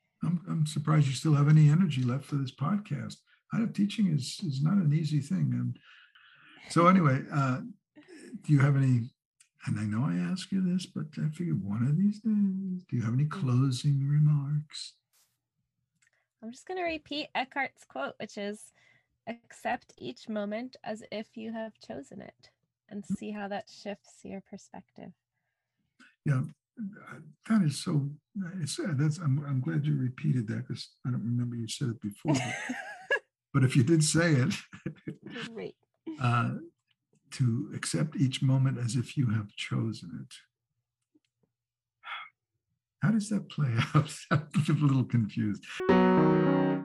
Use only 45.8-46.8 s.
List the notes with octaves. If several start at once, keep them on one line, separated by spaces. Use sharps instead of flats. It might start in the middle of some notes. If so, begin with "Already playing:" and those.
Already playing: F#4
F#3 B3
D#3
C#4